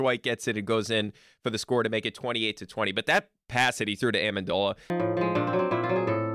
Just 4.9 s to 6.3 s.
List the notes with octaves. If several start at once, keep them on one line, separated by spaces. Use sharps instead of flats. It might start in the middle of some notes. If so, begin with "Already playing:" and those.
Already playing: F3 D#4
A2
F3 G#3
A#2 D4
C4
F#3
C4
A#2 E4
F4
F#3
G#4
A2 A4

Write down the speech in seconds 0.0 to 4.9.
White gets it and goes in for the score to make it 28 to 20. But that pass that he threw to Amendola,